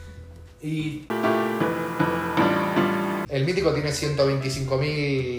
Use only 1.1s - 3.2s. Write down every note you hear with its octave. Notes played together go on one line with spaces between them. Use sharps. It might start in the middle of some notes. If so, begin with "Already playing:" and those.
Already playing: A#2 A3 E4 G4
A#2 A3 E4 G4
F1 F2 E3
F1 F2 E3
A1 A2 G3 D4 F4
A1 A2 G3 D4 F4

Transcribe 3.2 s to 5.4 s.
El mítico tiene 125.000...